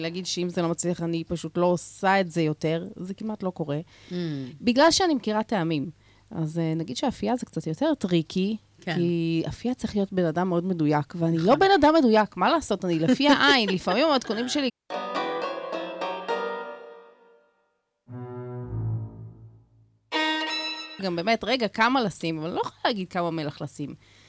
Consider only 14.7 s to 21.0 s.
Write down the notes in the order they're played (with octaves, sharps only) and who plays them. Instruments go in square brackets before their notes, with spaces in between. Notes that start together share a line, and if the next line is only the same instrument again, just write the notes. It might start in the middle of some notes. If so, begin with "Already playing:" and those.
[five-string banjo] F#3 G3 B3
E3 G#3 F#4 G4 B4
C5 C#5
F3 F#3 E4 F4
F#3 G4 C#5
G3 B3 A#4
[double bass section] B2
A1
[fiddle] D#4
E6